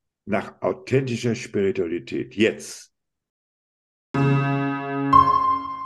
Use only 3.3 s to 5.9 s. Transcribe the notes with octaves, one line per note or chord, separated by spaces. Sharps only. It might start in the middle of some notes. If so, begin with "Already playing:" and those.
C#3
C6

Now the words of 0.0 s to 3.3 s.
nach authentischer Spiritualität jetzt